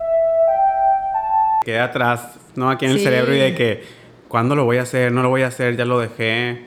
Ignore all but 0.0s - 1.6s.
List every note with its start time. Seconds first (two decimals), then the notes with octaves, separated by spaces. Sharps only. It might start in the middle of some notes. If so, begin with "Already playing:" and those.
Already playing: E5
0.48 G5
1.14 A5